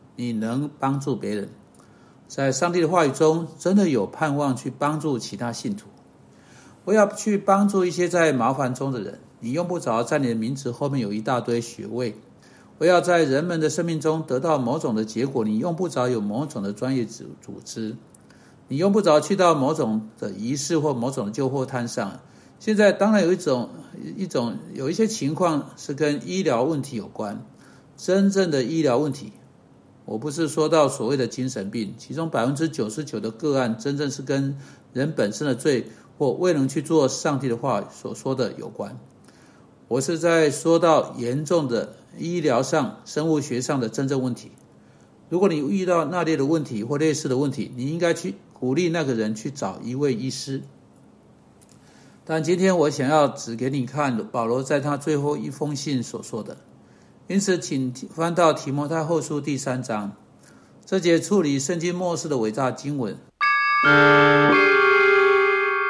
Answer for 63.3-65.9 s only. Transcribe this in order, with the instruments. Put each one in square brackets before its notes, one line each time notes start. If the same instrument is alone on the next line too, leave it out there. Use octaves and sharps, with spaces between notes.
[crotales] D6 G#6 C#7
[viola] D3 G#4 [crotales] F6 G6
[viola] G4 G#4 [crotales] C#6 C7 D#7